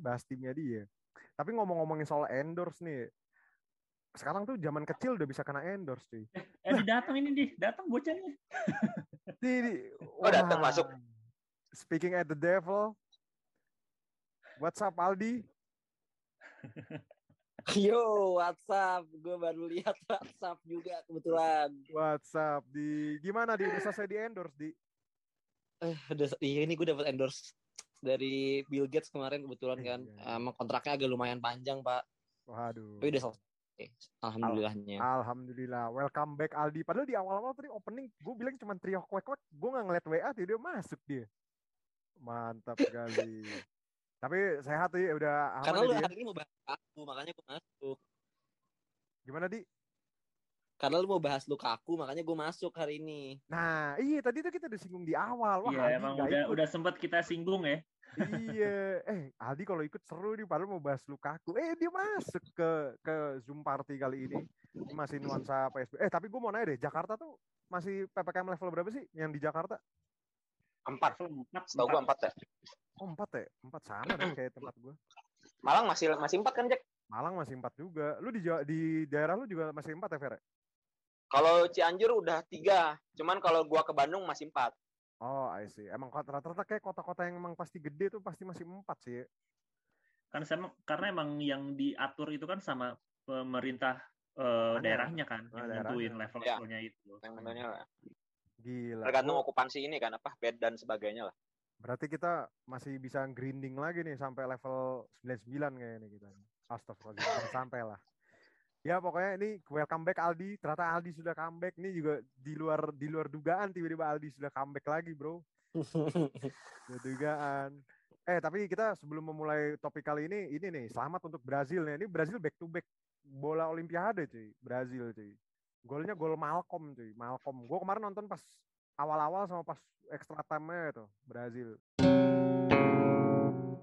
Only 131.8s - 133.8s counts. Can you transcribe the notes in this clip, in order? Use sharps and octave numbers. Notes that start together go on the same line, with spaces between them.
C3 F#3
A2 C#3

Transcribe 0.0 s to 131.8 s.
bahas timnya dia. Tapi ngomong-ngomongin soal endorse nih, sekarang tuh zaman kecil udah bisa kena endorse cuy. Eh, di datang ini di, datang bocahnya. Di, di, Oh, datang wah. masuk. Speaking at the devil, what's up Aldi? Yo, WhatsApp. Gue baru lihat WhatsApp juga kebetulan. What's up di gimana di udah selesai di endorse di? Eh, udah, iya, ini gue dapat endorse dari Bill Gates kemarin kebetulan kan. Iya. Emang kontraknya agak lumayan panjang, Pak. Waduh. Tapi udah selesai. Alhamdulillahnya. Alhamdulillah, welcome back Aldi. Padahal di awal-awal tadi opening gue bilang cuma trio kuek-kuek, gue nggak ngeliat WA dia masuk dia. Mantap sekali. Tapi sehat ya udah aman Karena lu hari ini mau bahas aku, makanya gue masuk. Gimana di? Karena lu mau bahas Lukaku, makanya gue masuk hari ini. Nah, iya tadi tuh kita udah singgung di awal. Wah, Iya, Aldi emang udah ikut. udah sempat kita singgung ya. iya. Eh, Aldi kalau ikut seru nih, padahal mau bahas Lukaku. Eh, dia masuk ke ke Zoom party kali ini. Ini masih nuansa PSB. Eh, tapi gue mau nanya deh, Jakarta tuh masih PPKM level berapa sih yang di Jakarta? Empat. Setahu gue empat. ya. Oh, empat ya? Empat sama deh kayak tempat gue. Malang masih masih empat kan Jack? Malang masih empat juga. Lu di di daerah lu juga masih empat ya, Fer? Kalau Cianjur udah tiga. Cuman kalau gua ke Bandung masih empat. Oh, I see. Emang kota- rata-rata kayak kota-kota yang emang pasti gede tuh pasti masih empat sih. Kan sama karena emang yang diatur itu kan sama pemerintah eh, Mana? daerahnya kan Ah, yang daerahnya. nentuin level-levelnya itu. Yang namanya lah. Gila. Tergantung okupansi ini kan apa bed dan sebagainya lah. Berarti kita masih bisa grinding lagi nih sampai level 99 kayaknya kita. Astagfirullah, sampai lah. Ya pokoknya ini welcome back Aldi. Ternyata Aldi sudah comeback. Ini juga di luar di luar dugaan tiba-tiba Aldi sudah comeback lagi, Bro. Dugaan. Eh tapi kita sebelum memulai topik kali ini, ini nih selamat untuk Brazil nih. Ini Brazil back to back bola Olimpiade cuy, Brazil cuy. Golnya gol Malcolm cuy, Malcolm. Gue kemarin nonton pas awal-awal sama pas extra time-nya itu Brazil.